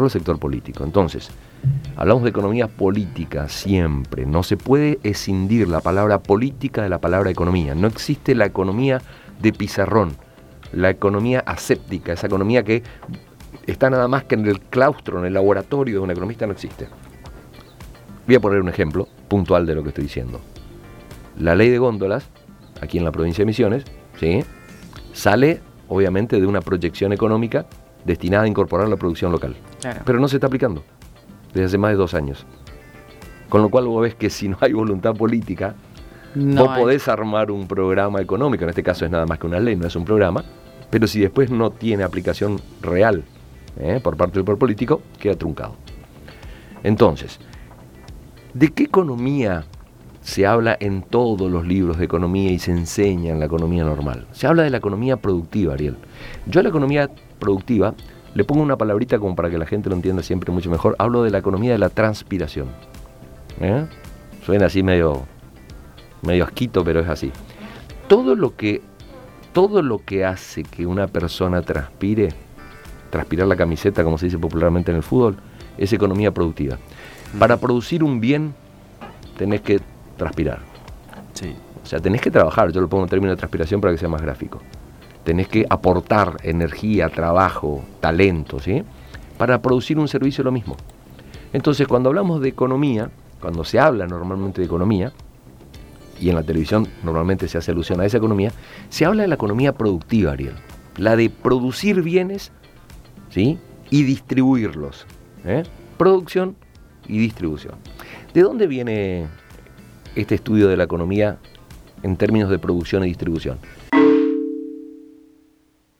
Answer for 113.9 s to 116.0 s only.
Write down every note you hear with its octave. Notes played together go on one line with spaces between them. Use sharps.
C#4 D#4 A4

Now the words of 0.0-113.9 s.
El sector político. Entonces, hablamos de economía política siempre. No se puede escindir la palabra política de la palabra economía. No existe la economía de pizarrón, la economía aséptica, esa economía que está nada más que en el claustro, en el laboratorio de un economista, no existe. Voy a poner un ejemplo puntual de lo que estoy diciendo. La ley de góndolas, aquí en la provincia de Misiones, ¿sí? sale obviamente de una proyección económica destinada a incorporar la producción local. Claro. Pero no se está aplicando desde hace más de dos años. Con lo cual vos ves que si no hay voluntad política, No vos hay. podés armar un programa económico, en este caso es nada más que una ley, no es un programa, pero si después no tiene aplicación real ¿eh? por parte del poder político, queda truncado. Entonces, ¿de qué economía se habla en todos los libros de economía y se enseña en la economía normal? Se habla de la economía productiva, Ariel. Yo a la economía productiva le pongo una palabrita como para que la gente lo entienda siempre mucho mejor. Hablo de la economía de la transpiración. ¿Eh? Suena así medio, medio asquito, pero es así. Todo lo que, todo lo que hace que una persona transpire, transpirar la camiseta, como se dice popularmente en el fútbol, es economía productiva. Para producir un bien, tenés que transpirar. Sí. O sea, tenés que trabajar, yo lo pongo en términos de transpiración para que sea más gráfico. Tenés que aportar energía, trabajo, talento, ¿sí? Para producir un servicio lo mismo. Entonces, cuando hablamos de economía, cuando se habla normalmente de economía, y en la televisión normalmente se hace alusión a esa economía, se habla de la economía productiva, Ariel. La de producir bienes, ¿sí? Y distribuirlos. ¿eh? Producción y distribución. ¿De dónde viene este estudio de la economía en términos de producción y distribución?